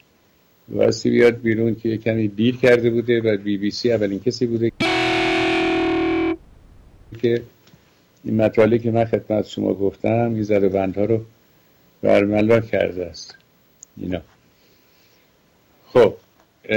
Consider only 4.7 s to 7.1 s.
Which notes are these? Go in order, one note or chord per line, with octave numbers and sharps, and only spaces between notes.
E4 F#4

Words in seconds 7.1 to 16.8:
که این مطالعه که من خدمت شما گفتم این زده بندها رو برملا کرده است. اینا. خب